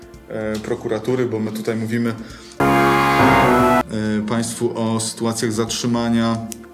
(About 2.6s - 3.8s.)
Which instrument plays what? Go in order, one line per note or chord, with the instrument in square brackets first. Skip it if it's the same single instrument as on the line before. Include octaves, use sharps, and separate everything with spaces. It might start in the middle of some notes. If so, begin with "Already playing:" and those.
Already playing: [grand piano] C#2 C#3 [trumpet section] A#3 C#4 F4 G#4 C#5
[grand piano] C2 C3
[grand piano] B2 [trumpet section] D4 F#4 B4 E5
[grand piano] B2